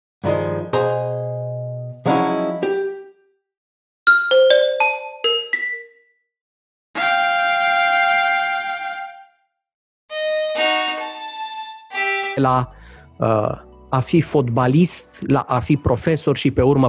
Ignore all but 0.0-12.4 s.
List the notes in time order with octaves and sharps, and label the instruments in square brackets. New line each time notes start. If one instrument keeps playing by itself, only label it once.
[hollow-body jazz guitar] G2 D#3 F3 G#3
B2 G#4 C5 A#5
F3 F#3 G#3 C#4 D#4 E4
G4
[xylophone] F6
C5
D5
A5
A#4
B6
[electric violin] F5 G5
[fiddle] D#5
D#4 F#4
A5
G4 E5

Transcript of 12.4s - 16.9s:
la a fi fotbalist, la a fi profesor și pe urmă